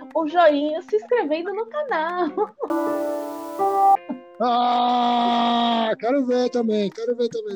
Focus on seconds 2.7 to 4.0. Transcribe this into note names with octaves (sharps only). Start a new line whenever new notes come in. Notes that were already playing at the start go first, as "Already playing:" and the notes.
Already playing: D4 E4
A4
G4